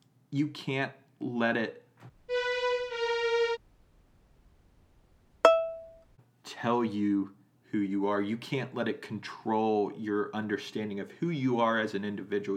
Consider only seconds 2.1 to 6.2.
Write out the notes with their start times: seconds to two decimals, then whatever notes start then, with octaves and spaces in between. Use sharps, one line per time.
2.28 B4
2.89 A#4
5.45 E5